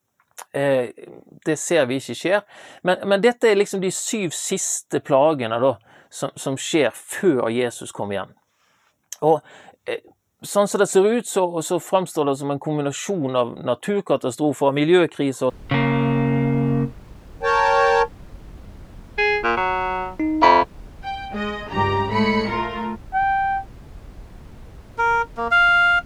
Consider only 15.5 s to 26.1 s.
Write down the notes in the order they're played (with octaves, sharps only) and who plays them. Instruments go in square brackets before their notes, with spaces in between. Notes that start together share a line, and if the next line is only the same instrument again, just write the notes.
[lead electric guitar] C#3 A#3
[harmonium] A#4 C#5 G5 A5
[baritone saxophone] G#4
A#2
F#3
[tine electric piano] D#4
[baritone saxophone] F2 [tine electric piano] E5 F5 B5
[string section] G5
G#3 D#5
C#2 G2 G4 A#5
A2 G#3 A3 B5 C#7
A3 F4 A#4
[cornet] G5
[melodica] A#4
A#3
F5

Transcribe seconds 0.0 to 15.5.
Eh, det ser vi ikke skjer. Men, men, dette er liksom de syv siste plagene da, som, som skjer før Jesus kommer igjen. Og eh, Sånn som det ser ut, så, så framstår det som en kombinasjon av naturkatastrofer, miljøkriser,